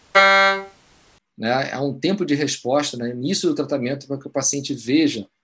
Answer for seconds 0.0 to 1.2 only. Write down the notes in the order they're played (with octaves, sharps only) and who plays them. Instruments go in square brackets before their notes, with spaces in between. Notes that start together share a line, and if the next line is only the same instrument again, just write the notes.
[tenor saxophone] G3